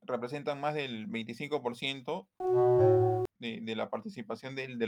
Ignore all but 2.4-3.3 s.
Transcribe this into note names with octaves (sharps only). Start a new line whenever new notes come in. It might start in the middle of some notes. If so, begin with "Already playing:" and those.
Already playing: F#4
B2
A2
A2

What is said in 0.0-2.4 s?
representan más del 25%